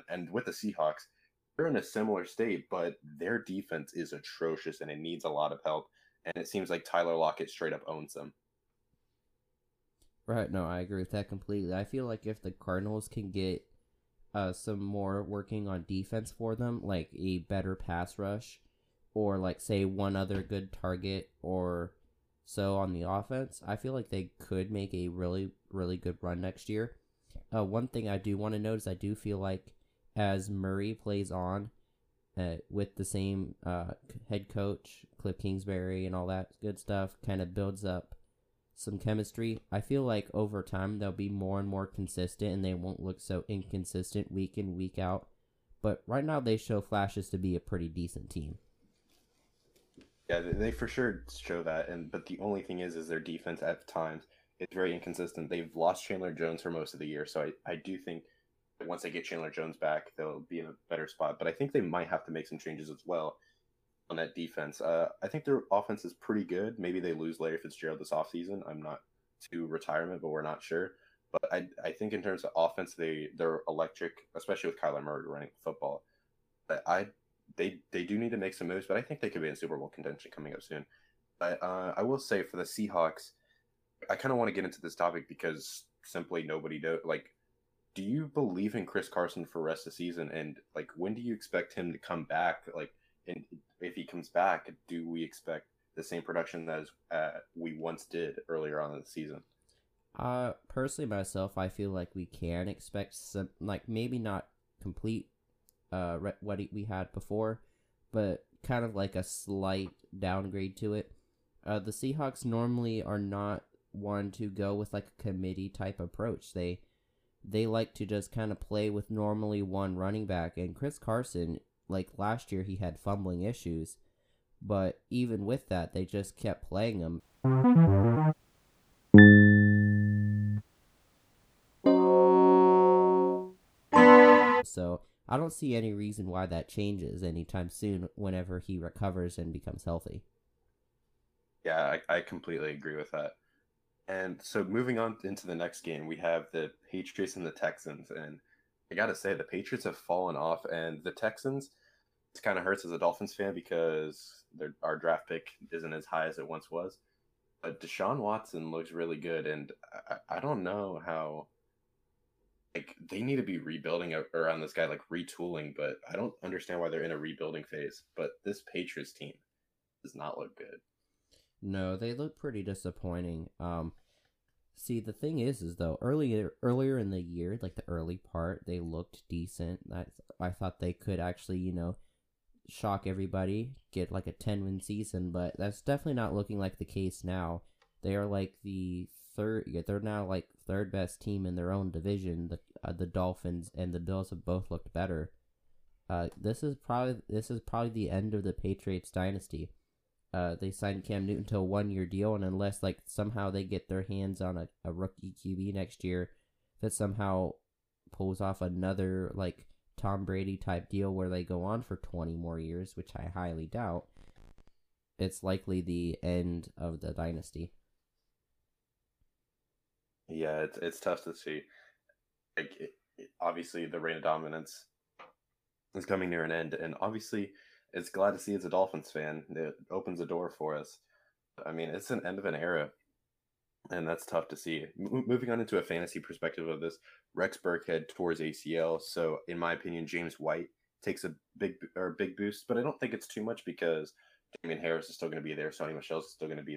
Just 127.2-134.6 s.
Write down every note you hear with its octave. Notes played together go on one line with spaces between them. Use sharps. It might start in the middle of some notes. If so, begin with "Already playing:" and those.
C3
B3
E3
G2
A#2
D#3
G#2 A6
F#3 C#4 C5 D#5
B3 D4 B4 A5 C6 E6